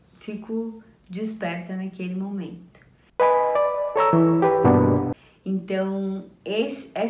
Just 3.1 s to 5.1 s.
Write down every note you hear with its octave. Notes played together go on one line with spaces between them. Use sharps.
B4 D#5 G#5 B5
D5
A4 C#5 A#5 E6
E3
G4 B4
G2 B2 A#3 B3 D4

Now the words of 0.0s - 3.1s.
Fico desperta naquele momento.